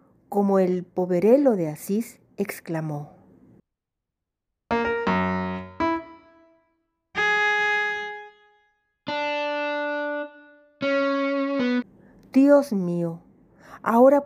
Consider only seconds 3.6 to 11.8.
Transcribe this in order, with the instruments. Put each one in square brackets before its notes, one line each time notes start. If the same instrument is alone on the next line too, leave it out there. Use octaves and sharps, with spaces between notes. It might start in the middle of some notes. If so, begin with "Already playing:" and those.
[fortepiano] A#3
A#4
F#2
E4
[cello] G#4
[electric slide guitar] D4
C#4
B3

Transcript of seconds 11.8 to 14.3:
Dios mío, Ahora